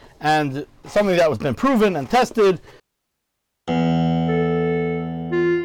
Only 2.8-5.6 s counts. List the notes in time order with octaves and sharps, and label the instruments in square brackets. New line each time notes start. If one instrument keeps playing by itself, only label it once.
[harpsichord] E2
[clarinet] A4
F4